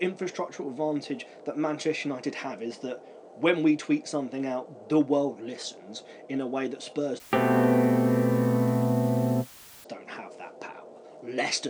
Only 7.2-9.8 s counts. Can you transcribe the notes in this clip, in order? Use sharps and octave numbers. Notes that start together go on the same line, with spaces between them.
B2 A3 B3 C4 G4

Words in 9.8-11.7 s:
don't have that power. Leicester